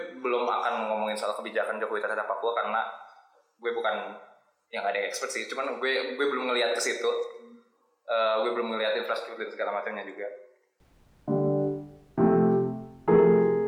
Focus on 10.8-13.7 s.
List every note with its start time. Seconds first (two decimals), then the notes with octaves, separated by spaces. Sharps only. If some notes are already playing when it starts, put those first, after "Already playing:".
11.28 D3 G3
12.17 C3 F3 A3
13.08 C3 F3 A3 G#4 A#4